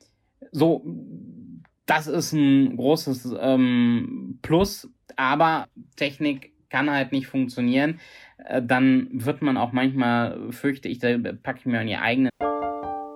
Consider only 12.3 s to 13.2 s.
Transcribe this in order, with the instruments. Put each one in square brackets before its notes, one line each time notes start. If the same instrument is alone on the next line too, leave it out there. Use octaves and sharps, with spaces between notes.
[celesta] D4 A4 D5 A5 D6 [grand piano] F5
[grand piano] F5
G5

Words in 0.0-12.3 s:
So, das ist ein großes ähm, Plus, aber Technik kann halt nicht funktionieren. Äh, dann wird man auch manchmal, fürchte ich, da packe ich mir an die eigene